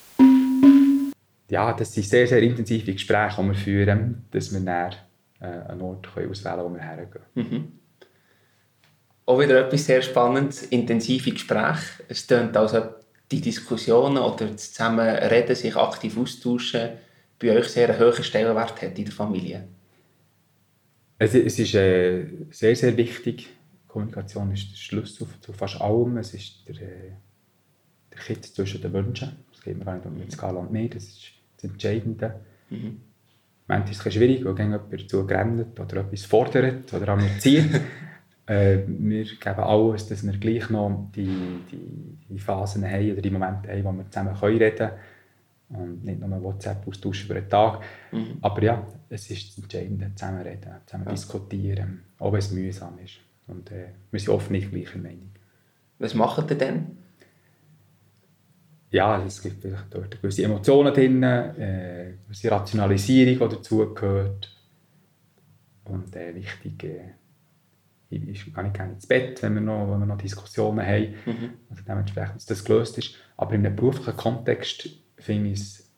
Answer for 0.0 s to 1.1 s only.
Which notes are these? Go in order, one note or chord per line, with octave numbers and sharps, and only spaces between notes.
C4
C#4